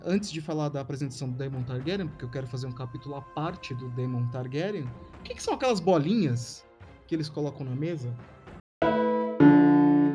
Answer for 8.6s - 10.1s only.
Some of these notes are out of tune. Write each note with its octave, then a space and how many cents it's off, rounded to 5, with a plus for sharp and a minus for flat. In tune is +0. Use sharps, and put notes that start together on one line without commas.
A3 +0 E4 -25 B4 +0
D3 -25 F3 +0 D#4 +20